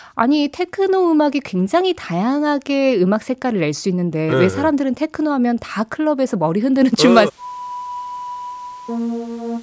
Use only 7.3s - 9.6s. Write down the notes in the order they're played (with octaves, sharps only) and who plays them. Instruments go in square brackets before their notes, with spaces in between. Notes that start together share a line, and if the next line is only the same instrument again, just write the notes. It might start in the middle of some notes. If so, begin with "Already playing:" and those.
[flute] B5
[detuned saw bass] A#3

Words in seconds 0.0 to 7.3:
아니 테크노 음악이 굉장히 다양하게 음악 색깔을 낼 수 있는데 네. 왜 사람들은 테크노 하면 다 클럽에서 머리 흔드는 춤만 어.